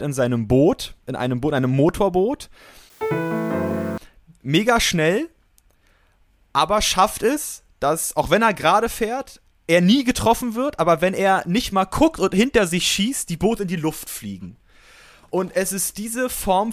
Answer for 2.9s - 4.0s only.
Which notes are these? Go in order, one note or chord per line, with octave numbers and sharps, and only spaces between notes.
A4
E3 B4
A3
F#2 C5
A3